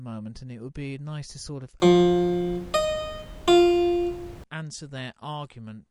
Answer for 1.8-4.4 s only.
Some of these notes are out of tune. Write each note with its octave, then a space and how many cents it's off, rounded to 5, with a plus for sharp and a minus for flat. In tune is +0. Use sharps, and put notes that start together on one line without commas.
F3 +15
D#5 -10
F4 +0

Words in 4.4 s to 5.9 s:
answer their argument